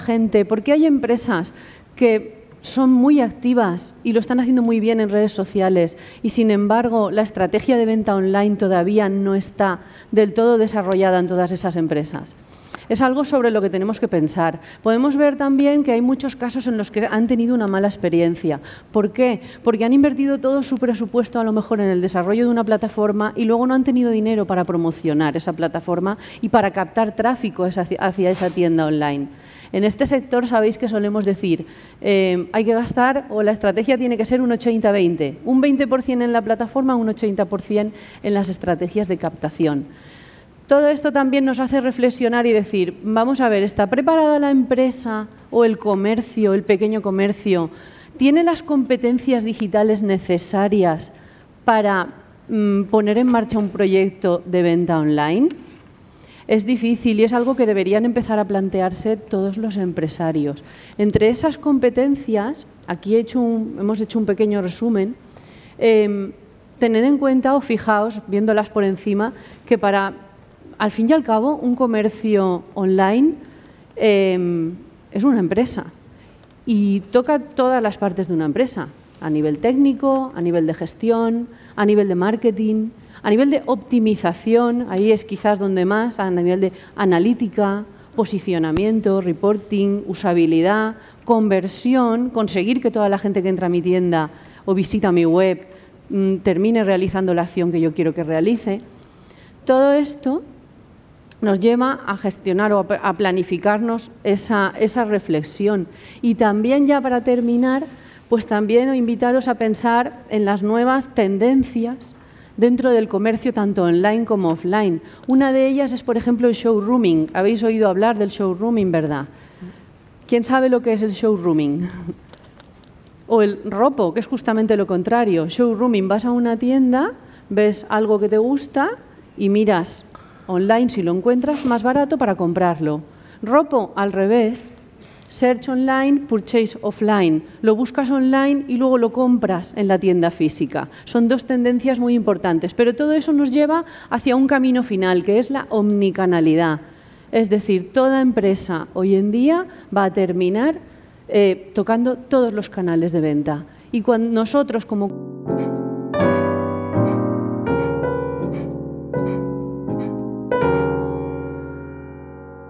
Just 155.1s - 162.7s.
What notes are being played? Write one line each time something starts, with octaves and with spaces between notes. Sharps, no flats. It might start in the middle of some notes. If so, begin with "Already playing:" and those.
Already playing: C#3 F#3 B3 D4
C3 F3 A3 C#4
D5
G2 E3 G3 B3 C#5
A#2 G3 C4 D#4
D#2 C#3 F3 A#4
B4
D#2 C#3 F3 A#3 D4
C#2 C#3 F#3 A3 C#4 B4
B2 G#3 C4 D#4
B4
D#2 C#3 F#3 A#4